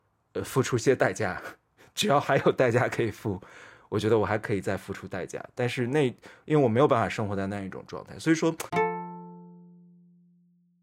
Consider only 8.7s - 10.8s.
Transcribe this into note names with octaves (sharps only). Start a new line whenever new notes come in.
F3 A4